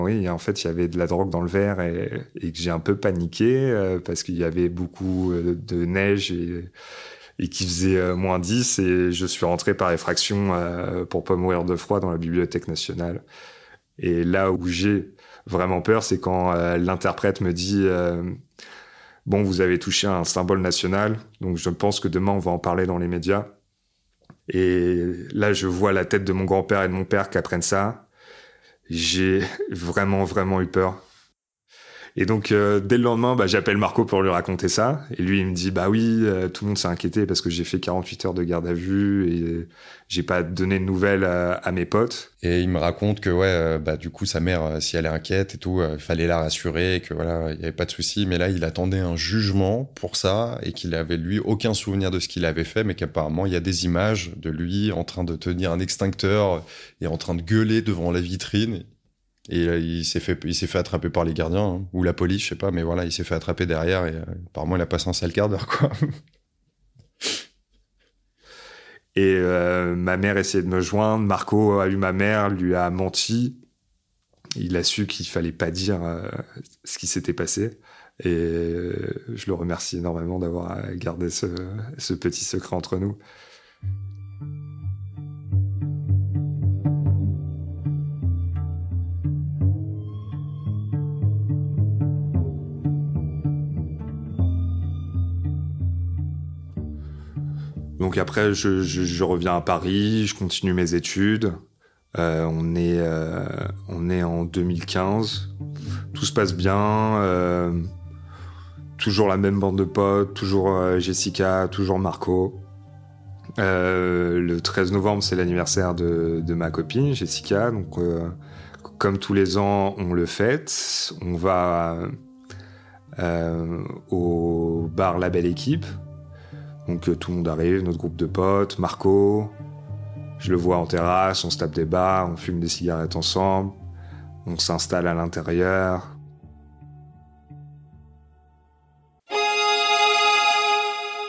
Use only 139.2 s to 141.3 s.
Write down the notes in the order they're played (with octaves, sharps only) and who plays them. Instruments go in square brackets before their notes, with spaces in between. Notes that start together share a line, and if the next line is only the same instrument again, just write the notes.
[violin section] G#4 F5 D#6